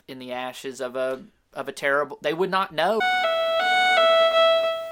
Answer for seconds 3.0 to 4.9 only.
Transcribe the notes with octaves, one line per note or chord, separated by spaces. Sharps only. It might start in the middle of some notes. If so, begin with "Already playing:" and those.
Already playing: F#5
E5
F#5
E5
E5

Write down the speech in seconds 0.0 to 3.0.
in the ashes of a of a terrible, they would not know.